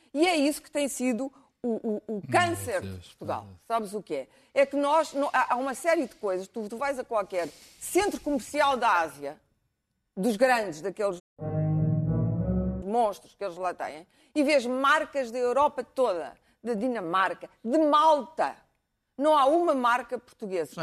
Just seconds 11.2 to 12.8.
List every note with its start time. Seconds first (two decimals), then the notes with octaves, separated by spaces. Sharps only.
11.42 G#1 G#2 D#3
11.74 A#1 A#2
12.07 A#1 G#2 E3
12.39 C#2 B2 F#3